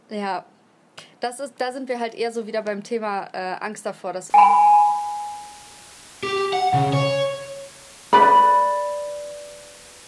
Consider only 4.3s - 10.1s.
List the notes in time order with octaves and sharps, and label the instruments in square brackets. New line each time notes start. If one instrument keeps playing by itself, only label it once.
[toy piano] G#5 B5
[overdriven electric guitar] G4
F#5
C#3
C#5
[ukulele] B4 D5 B5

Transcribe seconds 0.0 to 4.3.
Ja. Das ist, da sind wir halt eher so wieder beim Thema äh, Angst davor, dass